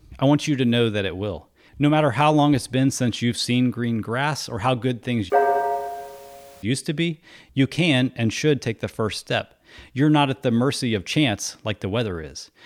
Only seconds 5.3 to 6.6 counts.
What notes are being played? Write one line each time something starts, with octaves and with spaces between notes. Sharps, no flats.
G#4 C#5 F5 A#5